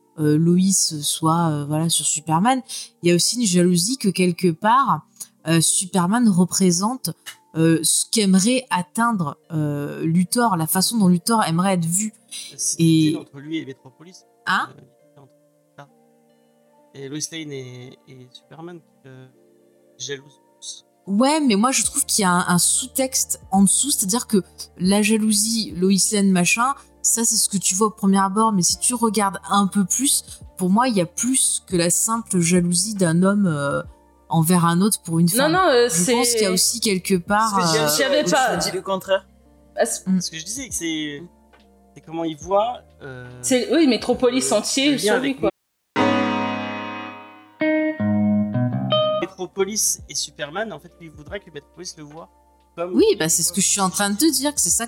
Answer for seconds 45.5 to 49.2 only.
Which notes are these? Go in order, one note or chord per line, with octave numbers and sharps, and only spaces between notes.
G#2 B3 C#4
D#4
G#2
B2
C2
D#5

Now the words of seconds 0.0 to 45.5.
euh, Loïs soit euh, voilà sur Superman. Il y a aussi une jalousie que quelque part, euh, Superman représente ce qu'aimerait atteindre Luthor, la façon dont Luthor aimerait être vu. C'est Et- entre lui et Metropolis. Hein Euh, ah. Et Lois Lane et, et Superman euh, jalouse. Ouais, mais moi je trouve qu'il y a un, un sous-texte en dessous, c'est-à-dire que la jalousie, Lois Lane, machin, ça c'est ce que tu vois au premier abord, mais si tu regardes un peu plus, pour moi il y a plus que la simple jalousie d'un homme euh, envers un autre pour une Non, femme. non, euh, je c'est. pense qu'il y a aussi quelque part. Parce que euh, j'y avais pas- dit le contraire. Ah, c'est- Ce que je disais, que c'est c'est comment il voit. euh, C'est oui, Métropolis le- entier le lien sur lui avec quoi.